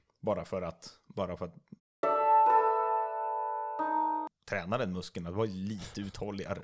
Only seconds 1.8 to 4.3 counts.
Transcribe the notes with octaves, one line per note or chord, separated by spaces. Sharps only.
A4 D5 E5 A5
A4 B4
D#4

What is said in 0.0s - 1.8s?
Bara, för att, bara för att